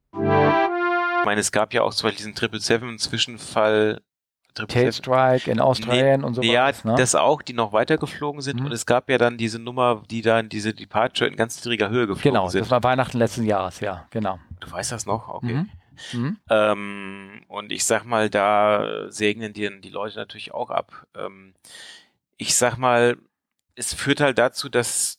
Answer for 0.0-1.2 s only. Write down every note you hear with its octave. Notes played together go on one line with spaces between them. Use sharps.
G2 D3 A3 E4 G4
F4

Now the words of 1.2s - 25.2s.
meine, es gab ja auch zum Beispiel diesen Triple Seven Zwischenfall Tail Strike in Australien nee, und so weiter. Ja, ne? das auch, die noch weitergeflogen sind. Mhm. Und es gab ja dann diese Nummer, die dann diese Departure in ganz niedriger Höhe geflogen genau, sind. Genau, das war Weihnachten letzten Jahres, ja, genau. Du weißt das noch? Okay. Mhm. Mhm. Ähm, und ich sag mal, da segnen dir die Leute natürlich auch ab. Ähm, ich sag mal, es führt halt dazu, dass